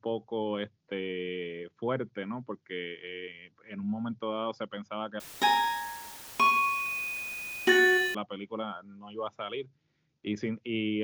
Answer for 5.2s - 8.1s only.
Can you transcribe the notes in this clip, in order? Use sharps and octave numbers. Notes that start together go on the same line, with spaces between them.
G#5 A#5
C#6 D#7
F#4 A6 F#7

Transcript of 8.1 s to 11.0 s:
la película no iba a salir y, sin, y